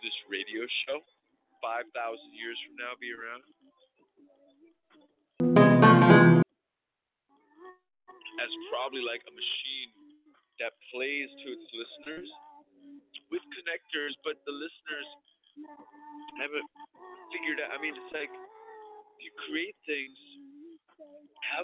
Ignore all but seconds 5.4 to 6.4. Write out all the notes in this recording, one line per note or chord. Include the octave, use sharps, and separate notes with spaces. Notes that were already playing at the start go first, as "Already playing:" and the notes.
Already playing: E3 B3 F4
C3 G#3
F3 A3 F4
F3
E3 G#3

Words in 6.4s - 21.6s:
As probably like a machine that plays to its listeners with connectors, but the listeners haven't figured out. I mean, it's like you create things. How